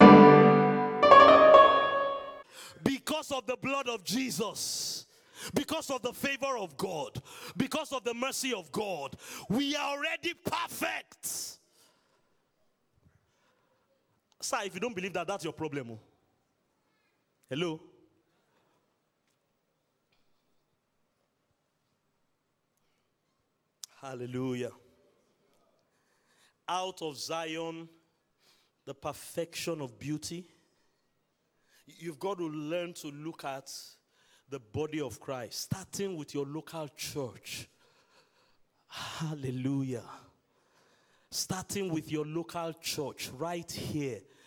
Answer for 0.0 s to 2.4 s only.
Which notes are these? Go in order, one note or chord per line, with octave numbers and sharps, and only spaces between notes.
D3 G3 B3 D5
D5
C#5
D5
D#5
C#5